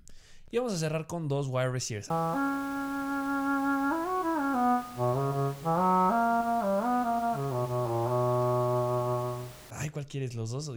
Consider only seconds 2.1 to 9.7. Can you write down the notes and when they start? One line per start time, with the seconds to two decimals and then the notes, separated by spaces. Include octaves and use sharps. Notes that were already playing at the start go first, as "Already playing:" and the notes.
Already playing: E3
2.34 C#4
3.91 E4
4.07 F#4
4.23 E4
4.39 C#4
4.54 B3
4.96 B2
5.16 C#3
5.32 C#3
5.63 E3
5.79 F#3
6.10 A#3
6.42 A#3
6.63 G3
6.84 B3
7.04 A#3
7.20 A#3
7.36 C#3
7.52 B2
7.67 B2
7.88 A#2
8.09 B2